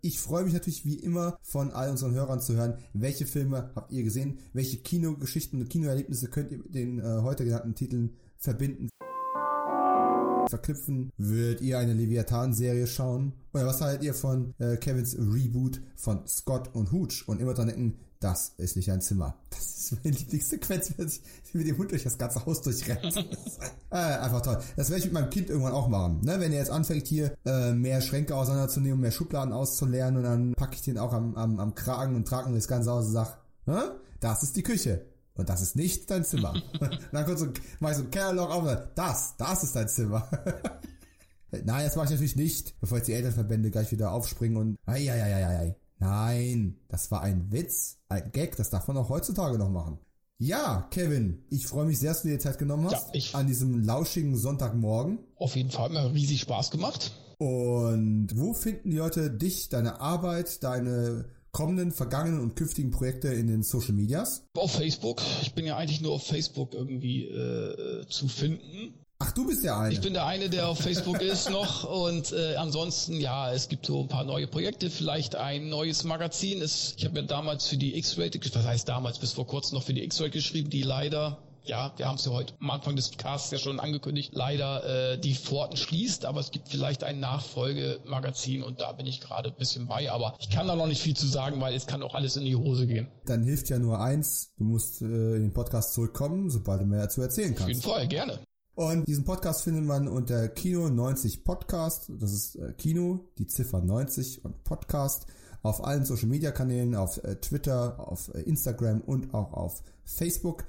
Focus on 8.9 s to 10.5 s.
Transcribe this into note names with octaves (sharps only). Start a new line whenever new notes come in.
C5
D4 G#4
C#4 E4 F#4 D5
F#2 A#2 B3 C6